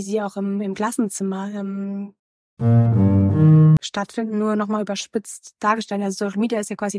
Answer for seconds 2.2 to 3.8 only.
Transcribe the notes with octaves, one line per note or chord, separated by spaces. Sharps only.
A#2
G2
D#3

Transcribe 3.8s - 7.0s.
stattfinden, nur nochmal überspitzt dargestellt. Also Social Media ist ja quasi